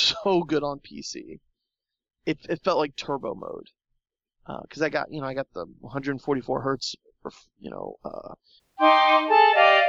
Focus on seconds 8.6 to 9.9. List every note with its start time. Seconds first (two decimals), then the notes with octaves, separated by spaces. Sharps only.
8.80 D#4 G5 C6 D6
9.29 G#4 A4 A5
9.54 G4 D5 D#5 F5